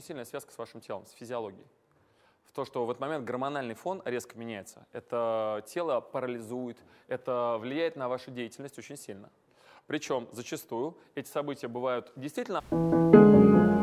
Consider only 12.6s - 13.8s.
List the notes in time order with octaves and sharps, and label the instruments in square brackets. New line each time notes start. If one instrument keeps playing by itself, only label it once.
[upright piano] E3
E3
D3 G#3 G#4
F#2
F3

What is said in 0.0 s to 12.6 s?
сильная связка с вашим телом, с физиологией. В то, что в этот момент гормональный фон резко меняется. Это тело парализует, это влияет на вашу деятельность очень сильно. Причем зачастую эти события бывают действительно